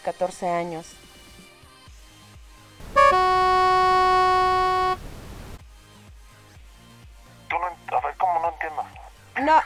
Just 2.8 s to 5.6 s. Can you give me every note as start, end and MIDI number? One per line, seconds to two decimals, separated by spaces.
2.96 3.11 73
2.96 3.11 74
3.12 4.93 66